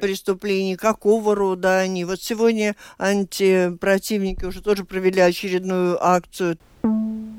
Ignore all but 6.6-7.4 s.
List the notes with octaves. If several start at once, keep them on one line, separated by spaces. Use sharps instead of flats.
A3